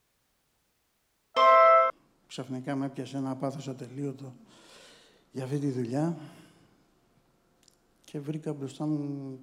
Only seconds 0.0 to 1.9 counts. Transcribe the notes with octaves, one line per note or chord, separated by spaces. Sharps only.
C5 E5 C6 D6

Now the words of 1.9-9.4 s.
Ξαφνικά με έπιασε ένα πάθος ατελείωτο για αυτή τη δουλειά και βρήκα μπροστά μου